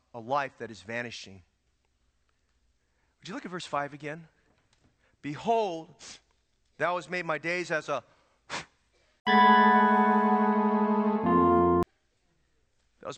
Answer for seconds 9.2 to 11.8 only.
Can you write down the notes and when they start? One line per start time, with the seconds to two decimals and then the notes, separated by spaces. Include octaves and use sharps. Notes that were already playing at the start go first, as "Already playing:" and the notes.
9.27 G#3 A3 F#5 B5 G#6 A6
11.23 F2 A#3 F4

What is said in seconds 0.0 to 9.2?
a life that is vanishing. Would you look at verse 5 again? Behold, thou hast made my days as a